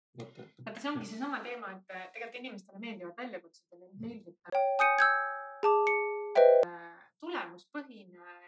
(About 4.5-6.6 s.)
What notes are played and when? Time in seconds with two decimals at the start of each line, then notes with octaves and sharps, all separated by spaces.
4.52 C#5 G5
4.79 G#5 D#6 G6 C#7 D#7
4.99 E6 G6 G#6
5.63 G#4 A5 D6
5.87 C#7
6.35 B4 C5 D#5 E5 G5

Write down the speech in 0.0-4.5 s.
vaata, et vaata, see ongi seesama teema, et tegelikult inimestele meeldivad väljakutsed ja neile meeldib